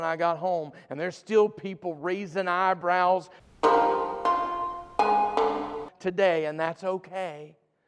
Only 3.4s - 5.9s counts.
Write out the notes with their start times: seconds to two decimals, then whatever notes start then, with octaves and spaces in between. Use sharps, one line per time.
3.63 F3 G3 A#4
4.25 F4
4.99 G#3 G#5
5.37 D3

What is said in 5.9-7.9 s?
today, and that's okay.